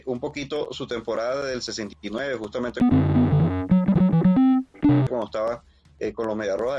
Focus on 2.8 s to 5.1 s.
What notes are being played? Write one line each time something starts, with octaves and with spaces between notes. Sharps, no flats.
B3
F#2 D3 C4
B3
D3
E3
F#3
G3
E3
F#3
E3
F#3
C4
C3 D4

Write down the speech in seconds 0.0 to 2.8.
un poquito su temporada del 69, justamente